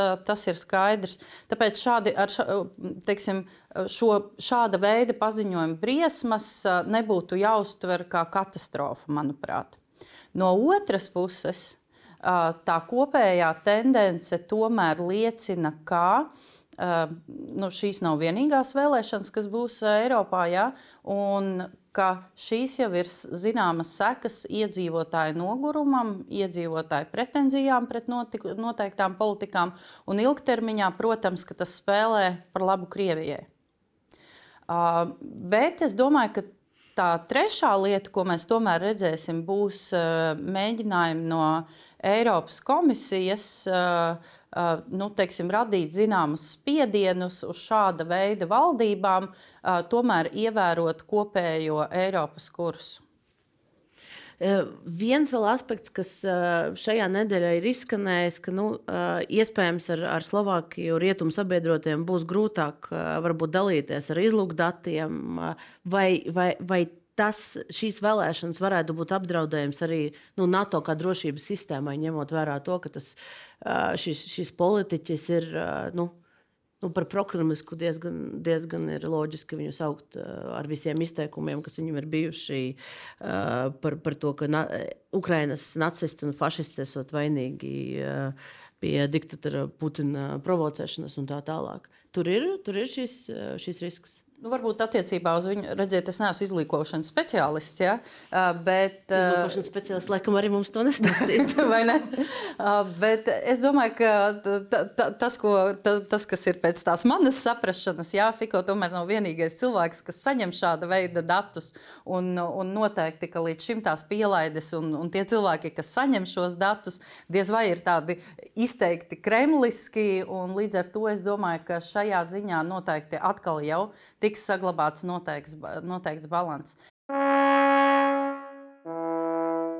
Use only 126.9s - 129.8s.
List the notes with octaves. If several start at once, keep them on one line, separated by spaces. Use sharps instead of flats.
C#4
E3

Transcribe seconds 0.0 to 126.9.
tas ir skaidrs. Tāpēc šādi, ša, teiksim, šo, šāda veida paziņojuma briesmas nebūtu jāuztver kā katastrofa, manuprāt. No otras puses, tā kopējā tendence tomēr liecina, ka nu, šīs nav vienīgās vēlēšanas, kas būs Eiropā, ja, un ka šīs jau ir zināmas sekas iedzīvotāju nogurumam, iedzīvotāju pretenzijām pret notik, noteiktām politikām, un ilgtermiņā, protams, tas spēlē par labu Krievijai. Uh, bet es domāju, ka tā trešā lieta, ko mēs tomēr redzēsim, būs uh, mēģinājumi no Eiropas komisijas uh, nu, teiksim, radīt zināmus spiedienus uz šāda veida valdībām, tomēr ievērot kopējo Eiropas kursu. Viens vēl aspekts, kas šajā nedēļā ir izskanējis, ka nu, iespējams ar, ar Slovākiju rietumu sabiedrotiem būs grūtāk varbūt dalīties ar izlūkdatiem, vai, vai, vai tas, šīs vēlēšanas varētu būt apdraudējums arī nu, NATO kā drošības sistēmai, ņemot vērā to, ka tas, šis, šis politiķis ir. Nu, nu, par prokrimlisku diezgan, diezgan loģiski viņu saukt ar visiem izteikumiem, kas viņam ir bijuši par, par to, ka na Ukrainas nacisti un fašisti esot vainīgi pie diktatora Putina provocēšanas un tā tālāk. Tur ir, tur ir šis, šis risks. Nu, varbūt attiecībā uz viņu, redziet, es neesmu izlīkošanas speciālists, ja? bet. Izlīkošanas speciālists laikam arī mums to nestāstīja. vai ne? Bet es domāju, ka tas, ko, tas, kas ir pēc tās manas saprašanas, jā, Fiko tomēr nav vienīgais cilvēks, kas saņem šāda veida datus. Un, un noteikti, ka līdz šim tās pielaides un, un tie cilvēki, kas saņem šos datus, diez vai ir tādi izteikti kremliski. Līdz ar to es domāju, ka šajā ziņā noteikti atkal jau tiks saglabāts noteikts, noteikts balans.